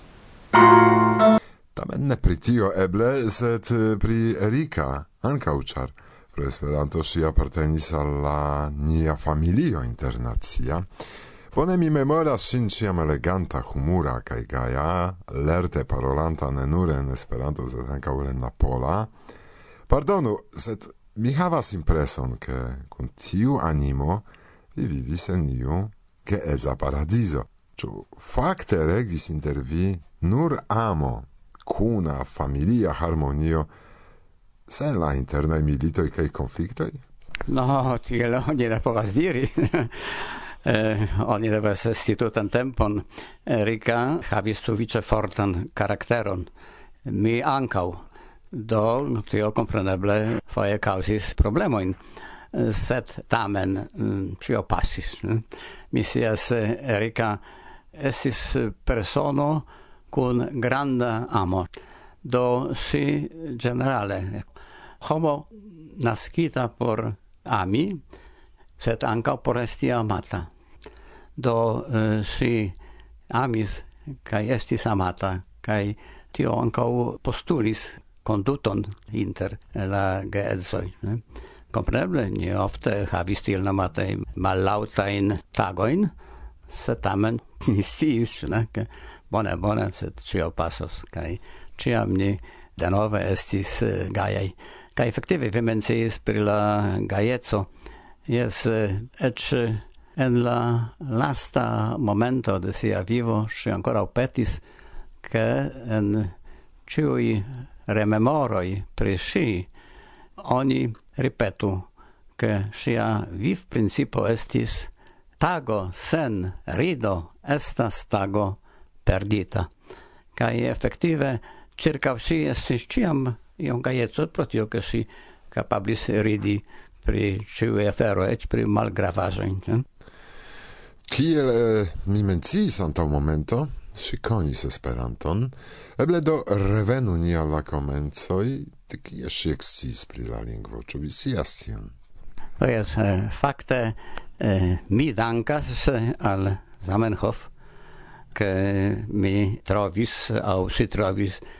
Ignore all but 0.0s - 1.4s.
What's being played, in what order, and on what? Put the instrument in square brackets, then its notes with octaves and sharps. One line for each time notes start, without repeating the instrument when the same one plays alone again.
[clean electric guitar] A2 A#5 C6 [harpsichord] F4 F#4 F#5
[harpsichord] A3 E5 A5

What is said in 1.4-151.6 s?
Tamen ne pri tio eble, sed eh, pri Erika, ankaŭ ĉar pro Esperanto ŝi apartenis al la nia familio internacia. Bone mi memoras ŝin ĉiam eleganta, humura kaj gaja, lerte parolanta ne nur en Esperanto, sed ankaŭ en la pola. Pardonu, sed mi havas impreson, ke kun tiu animo vi vivis en iu che esa paradiso. Ciò facte regis inter vi nur amo, cuna familia harmonio, sen la internai militoi cae conflictoi? No, tiel oni ne povas diri. eh, oni devas esti tutan tempon. Erika havis sufiĉe fortan karakteron. Mi ancau. Do, tio compreneble, foje causis problemoin sed tamen mm, cio pasis. Mm. Mi sias eh, Erika estis persono cun granda amo. Do si generale homo naskita por ami, sed anca por esti amata. Do eh, si amis kai estis amata kai tio ankaŭ postulis konduton inter la geedzoj. Kompreble, ni ofte havis tiel nomataj mallaŭtajn tagojn, se tamen ni sciis, ne, ke bone, bone, sed ĉio pasos, kaj ĉiam ni denove estis eh, gajaj. Kaj efektive vi menciis pri la gajeco. Jes, eh, eĉ eh, en la lasta momento de sia vivo si ancora petis, ke en ciui rememoroi pri si, oni Ripetu, che sia viv principio estis tago sen rido estas tago perdita. Kai effettive circa si estis ciam iom gaieco protio che si capablis ridi pri ciui afero, ec pri malgravajoin. Hm? Kiel eh, mi menciis antaŭ momento, si conis Esperanton, eble do revenu ni al la komencoj, kie si exis pri la lingvo, ĉu vi scias tion? Oh, to jest eh, fakte eh, mi dankas eh, al Zamenhof, ke mi trovis aŭ si trovis